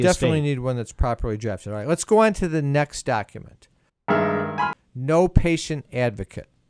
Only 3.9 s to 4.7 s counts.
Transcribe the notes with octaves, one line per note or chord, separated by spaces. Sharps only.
G2 D#3 G#3 E5 F6
G#5 B5 C6 F6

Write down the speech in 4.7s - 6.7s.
No patient advocate.